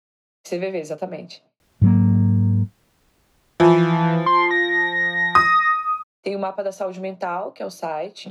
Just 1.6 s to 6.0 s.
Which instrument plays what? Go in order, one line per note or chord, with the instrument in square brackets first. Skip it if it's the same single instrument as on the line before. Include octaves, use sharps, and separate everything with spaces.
[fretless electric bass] G#2 F#3 A#3
[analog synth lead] E3 [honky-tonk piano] F3
[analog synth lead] C6
A#6
[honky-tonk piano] D#6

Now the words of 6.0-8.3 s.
Tem o mapa da saúde mental, que é o site.